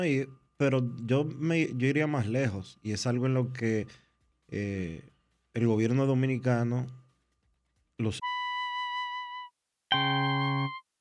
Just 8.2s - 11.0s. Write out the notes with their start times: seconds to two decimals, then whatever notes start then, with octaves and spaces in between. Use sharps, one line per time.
8.22 B5
9.92 C#3 G5 C6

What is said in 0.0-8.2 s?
y- pero yo, me, yo iría más lejos y es algo en lo que eh, el gobierno dominicano, los